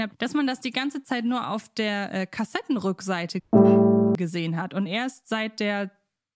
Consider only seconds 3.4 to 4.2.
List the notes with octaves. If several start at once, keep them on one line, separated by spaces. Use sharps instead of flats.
A2 G3